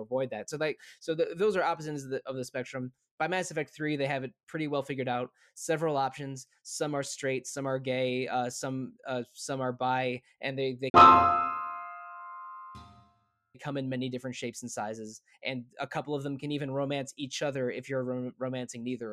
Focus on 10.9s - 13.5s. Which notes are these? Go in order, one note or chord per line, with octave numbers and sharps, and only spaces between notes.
F5 C6 D#6 E6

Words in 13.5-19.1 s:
come in many different shapes and sizes. And a couple of them can even romance each other if you're rom- romancing neither